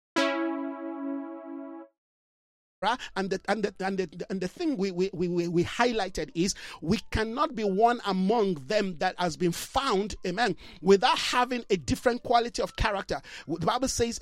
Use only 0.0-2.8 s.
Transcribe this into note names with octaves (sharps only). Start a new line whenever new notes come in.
C#4 E4